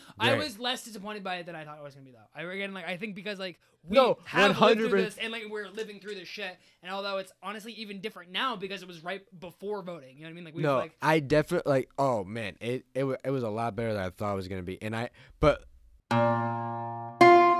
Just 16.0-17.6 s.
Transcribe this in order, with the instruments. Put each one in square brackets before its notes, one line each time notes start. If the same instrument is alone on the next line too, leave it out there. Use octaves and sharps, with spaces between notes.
[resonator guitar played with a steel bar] A#2
F4